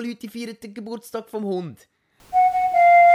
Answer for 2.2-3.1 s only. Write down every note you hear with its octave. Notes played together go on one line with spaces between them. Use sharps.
F#5
F#5
F5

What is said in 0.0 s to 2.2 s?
Leute, die feiern den Geburtstag vom Hund.